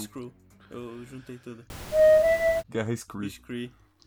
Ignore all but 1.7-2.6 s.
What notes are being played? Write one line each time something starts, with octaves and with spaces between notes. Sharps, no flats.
D#5
E5